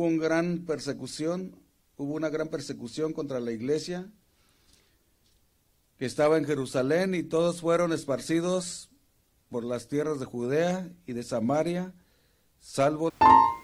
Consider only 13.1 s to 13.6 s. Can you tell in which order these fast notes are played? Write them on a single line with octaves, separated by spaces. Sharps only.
A5 C6 A#5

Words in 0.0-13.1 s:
una gran persecución, hubo una gran persecución contra la iglesia que estaba en Jerusalén y todos fueron esparcidos por las tierras de Judea y de Samaria, salvo